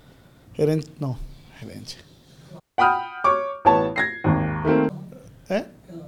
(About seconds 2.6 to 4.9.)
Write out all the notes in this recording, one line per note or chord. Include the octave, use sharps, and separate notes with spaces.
F#5 G5 B5 D#6 F6 G6
C#5 C#6 D6
A1 B3 C#5 A5
G#6 A#6 C7
G#1 D#2
D#3 A3 A#3 C4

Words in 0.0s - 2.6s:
gerente, no, gerencia.